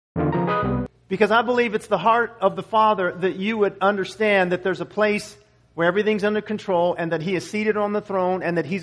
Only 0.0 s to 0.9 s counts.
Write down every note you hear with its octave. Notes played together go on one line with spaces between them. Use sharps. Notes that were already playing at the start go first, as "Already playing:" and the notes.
E2 D3 D#3 F4
C#3 F3 A#4 A#5
G#4 B4 D#5 B5 D#6 F#6
C2 G3 B3